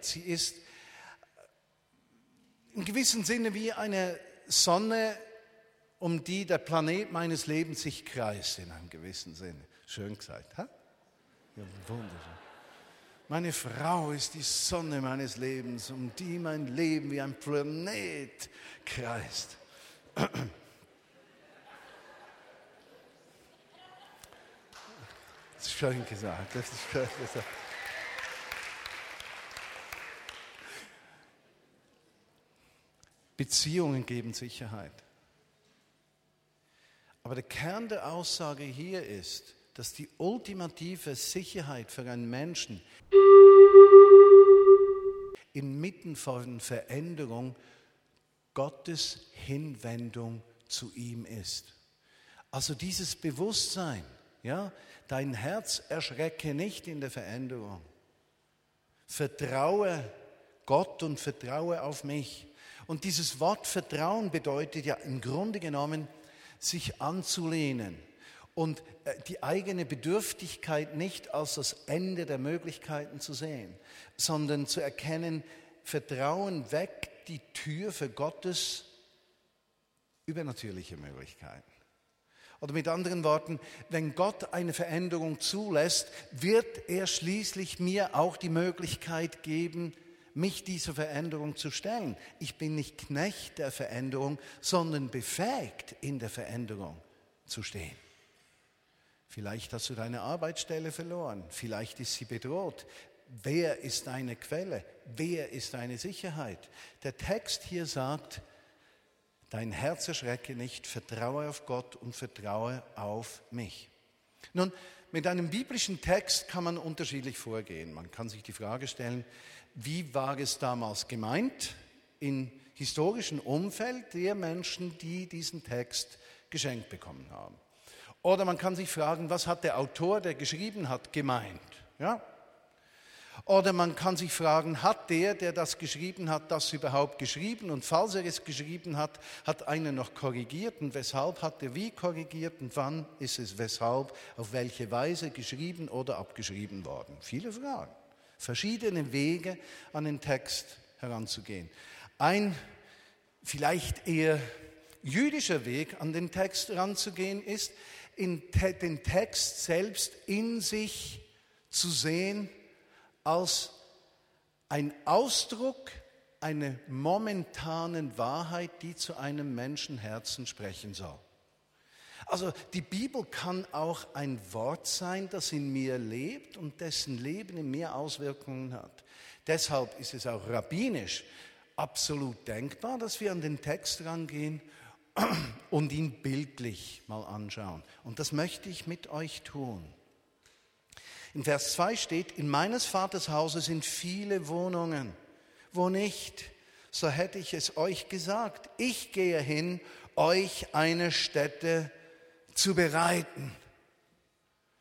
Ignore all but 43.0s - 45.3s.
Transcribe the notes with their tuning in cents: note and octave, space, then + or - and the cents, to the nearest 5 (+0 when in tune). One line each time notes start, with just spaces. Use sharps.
G4 +0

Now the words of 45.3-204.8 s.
inmitten von Veränderung Gottes Hinwendung zu ihm ist. Also dieses Bewusstsein, ja, dein Herz erschrecke nicht in der Veränderung. Vertraue Gott und vertraue auf mich. Und dieses Wort Vertrauen bedeutet ja im Grunde genommen, sich anzulehnen und äh, die eigene Bedürftigkeit nicht als das Ende der Möglichkeiten zu sehen, sondern zu erkennen, Vertrauen weg die Tür für Gottes übernatürliche Möglichkeiten. Oder mit anderen Worten, wenn Gott eine Veränderung zulässt, wird er schließlich mir auch die Möglichkeit geben, mich dieser Veränderung zu stellen. Ich bin nicht Knecht der Veränderung, sondern befähigt, in der Veränderung zu stehen. Vielleicht hast du deine Arbeitsstelle verloren, vielleicht ist sie bedroht. Wer ist deine Quelle? Wer ist deine Sicherheit? Der Text hier sagt, dein Herz erschrecke nicht, vertraue auf Gott und vertraue auf mich. Nun, mit einem biblischen Text kann man unterschiedlich vorgehen. Man kann sich die Frage stellen, wie war es damals gemeint im historischen Umfeld der Menschen, die diesen Text geschenkt bekommen haben. Oder man kann sich fragen, was hat der Autor, der geschrieben hat, gemeint? Ja? Oder man kann sich fragen, hat der, der das geschrieben hat, das überhaupt geschrieben? Und falls er es geschrieben hat, hat einer noch korrigiert? Und weshalb hat er wie korrigiert? Und wann ist es weshalb, auf welche Weise geschrieben oder abgeschrieben worden? Viele Fragen. Verschiedene Wege an den Text heranzugehen. Ein vielleicht eher jüdischer Weg an den Text heranzugehen ist, den Text selbst in sich zu sehen als ein Ausdruck einer momentanen Wahrheit, die zu einem Menschenherzen sprechen soll. Also die Bibel kann auch ein Wort sein, das in mir lebt und dessen Leben in mir Auswirkungen hat. Deshalb ist es auch rabbinisch absolut denkbar, dass wir an den Text rangehen und ihn bildlich mal anschauen. Und das möchte ich mit euch tun. In Vers 2 steht, in meines Vaters Hause sind viele Wohnungen. Wo nicht, so hätte ich es euch gesagt. Ich gehe hin, euch eine Stätte zu bereiten.